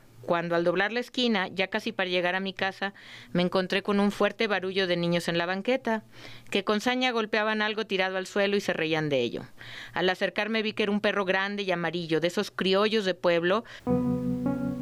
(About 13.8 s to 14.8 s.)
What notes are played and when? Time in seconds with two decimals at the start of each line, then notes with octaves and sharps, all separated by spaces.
13.87 E2 C#3 F#3 B3
14.46 C#4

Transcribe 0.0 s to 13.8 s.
cuando al doblar la esquina, ya casi para llegar a mi casa, me encontré con un fuerte barullo de niños en la banqueta, que con saña golpeaban algo tirado al suelo y se reían de ello. Al acercarme vi que era un perro grande y amarillo, de esos criollos de pueblo